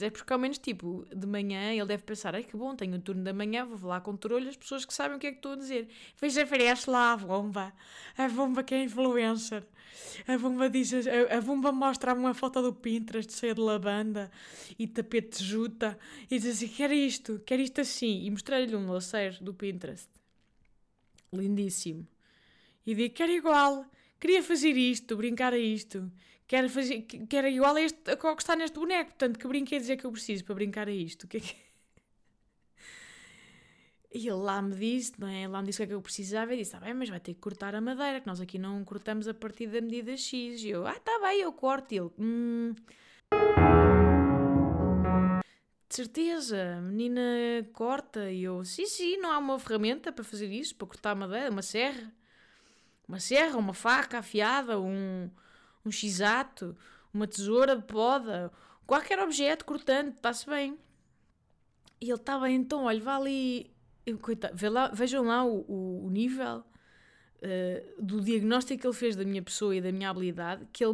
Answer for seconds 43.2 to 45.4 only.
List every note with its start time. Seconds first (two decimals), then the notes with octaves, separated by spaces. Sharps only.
43.32 G#4
43.57 E2
43.81 F#3
44.06 C#4
44.30 C#3
44.55 E2
44.80 F#3
45.04 F#3